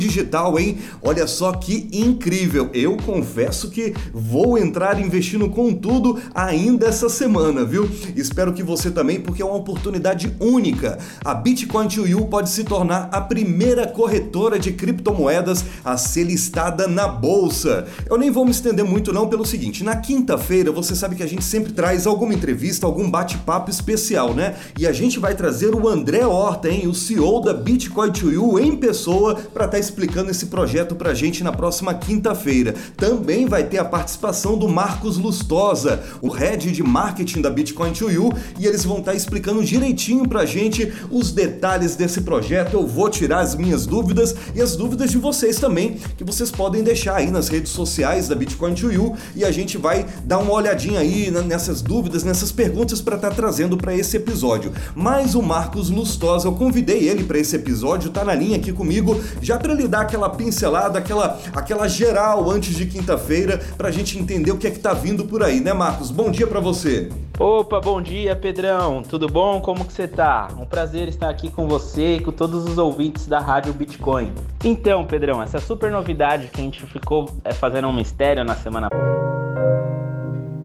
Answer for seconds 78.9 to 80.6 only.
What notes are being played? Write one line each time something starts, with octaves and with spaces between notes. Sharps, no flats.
C3 D#3 A#4 C#5
C3 D#3 C5 D#5
C3 D#3